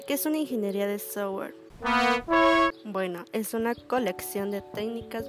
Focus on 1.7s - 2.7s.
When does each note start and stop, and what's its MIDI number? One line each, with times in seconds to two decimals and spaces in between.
1.83 2.14 58
1.83 2.14 59
2.29 2.67 64
2.29 2.67 73